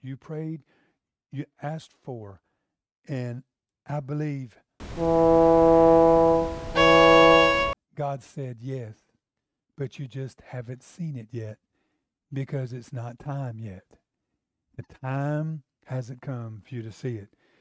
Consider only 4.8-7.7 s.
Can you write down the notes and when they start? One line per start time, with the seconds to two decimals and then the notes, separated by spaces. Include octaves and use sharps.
4.98 E3
6.76 E3 C#5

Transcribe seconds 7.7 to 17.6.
God said yes, but you just haven't seen it yet because it's not time yet. The time hasn't come for you to see it.